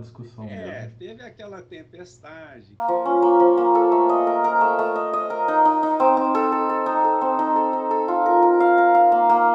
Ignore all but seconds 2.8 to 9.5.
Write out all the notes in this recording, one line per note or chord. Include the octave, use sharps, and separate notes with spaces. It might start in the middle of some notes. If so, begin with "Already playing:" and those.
Already playing: A#3
F3
C#4
A#3
F3
A#3
A4
A3
D#5
A#4
A#4
A3
A3
D#5
D#5
A#4
D#4
D#4
D#4
C4
C4
A4
A4
A4
D#4
A4
C4
D#4
A4
D#4
A4
F4
A#4
A#4
F5
A#4
F5
A#3
A#3